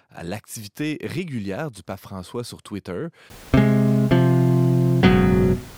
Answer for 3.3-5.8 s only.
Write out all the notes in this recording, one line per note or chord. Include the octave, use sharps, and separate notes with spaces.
C3 G#3
C3 F3
F#1 G#2 B2 F#3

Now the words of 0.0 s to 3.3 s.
l'activité régulière du pape François sur Twitter,